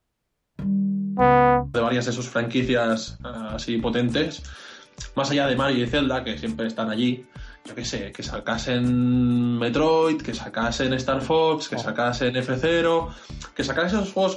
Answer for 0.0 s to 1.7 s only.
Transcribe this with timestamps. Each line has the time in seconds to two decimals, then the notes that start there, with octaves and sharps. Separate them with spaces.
0.59 D#3 G3
1.19 C#2 B3